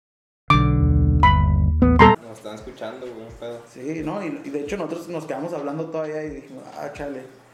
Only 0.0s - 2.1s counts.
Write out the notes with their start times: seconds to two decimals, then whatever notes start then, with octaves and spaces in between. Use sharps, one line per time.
0.50 B1 D3 D6
0.79 D#2
1.23 G1 B5
1.82 A1 B3
1.99 A#2 G3 B3 A4 A#5 C6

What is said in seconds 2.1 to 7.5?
Nos están escuchando, güey, pedo. Sí, ¿no? Y, y de hecho nosotros nos quedamos hablando todavía y dijimos, ah, chale.